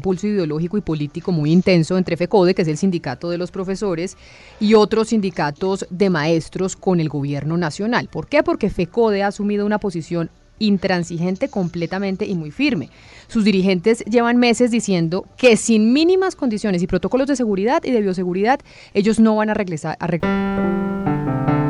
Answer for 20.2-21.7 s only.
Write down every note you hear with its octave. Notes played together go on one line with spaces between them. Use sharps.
G3
G3
F3
D3
C3
D3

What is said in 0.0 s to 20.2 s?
pulso ideológico y político muy intenso entre FECODE, que es el sindicato de los profesores, y otros sindicatos de maestros con el gobierno nacional. ¿Por qué? Porque FECODE ha asumido una posición intransigente completamente y muy firme. Sus dirigentes llevan meses diciendo que sin mínimas condiciones y protocolos de seguridad y de bioseguridad, ellos no van a regresar